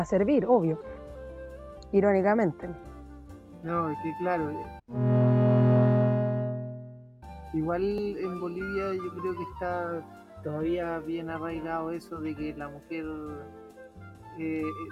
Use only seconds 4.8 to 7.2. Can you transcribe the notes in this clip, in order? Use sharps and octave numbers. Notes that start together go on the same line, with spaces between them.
B2 G#3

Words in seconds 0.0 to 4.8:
a servir, obvio. Irónicamente. No, es que claro,